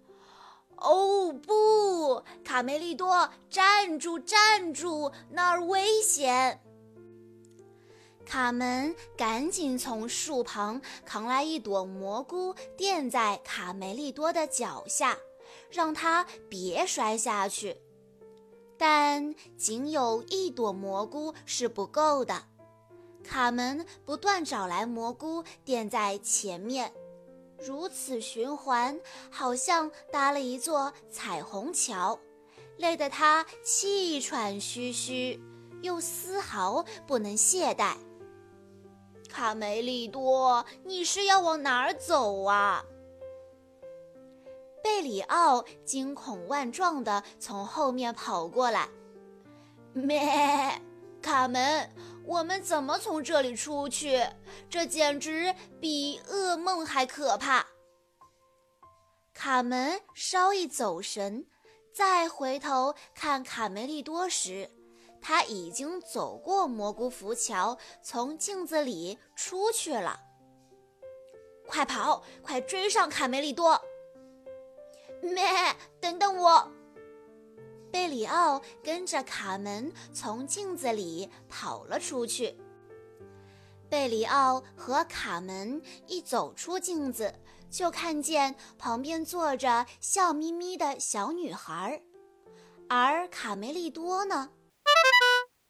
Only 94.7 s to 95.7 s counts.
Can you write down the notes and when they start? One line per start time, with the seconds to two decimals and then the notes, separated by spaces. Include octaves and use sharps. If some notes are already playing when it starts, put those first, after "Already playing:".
94.87 D5
94.95 E5
95.04 C5
95.12 B5
95.21 B4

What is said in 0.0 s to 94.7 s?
哦不，卡梅利多，站住，站住，那儿危险！卡门赶紧从树旁扛来一朵蘑菇，垫在卡梅利多的脚下，让他别摔下去。但仅有一朵蘑菇是不够的。卡门不断找来蘑菇垫在前面，如此循环，好像搭了一座彩虹桥，累得他气喘吁吁，又丝毫不能懈怠。卡梅利多，你是要往哪儿走啊？贝里奥惊恐万状地从后面跑过来，咩，卡门。我们怎么从这里出去？这简直比噩梦还可怕！卡门稍一走神，再回头看卡梅利多时，他已经走过蘑菇浮桥，从镜子里出去了。快跑，快追上卡梅利多！咩，等等我！贝里奥跟着卡门从镜子里跑了出去。贝里奥和卡门一走出镜子，就看见旁边坐着笑眯眯的小女孩，而卡梅利多呢，